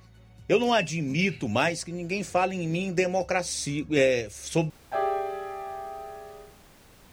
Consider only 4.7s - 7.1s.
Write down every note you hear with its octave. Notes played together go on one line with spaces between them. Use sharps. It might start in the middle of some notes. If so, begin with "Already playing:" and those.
G4 G#4 D5 E5 G5 G#5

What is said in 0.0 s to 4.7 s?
Eu não admito mais que ninguém fale em mim em democracia, é, sobre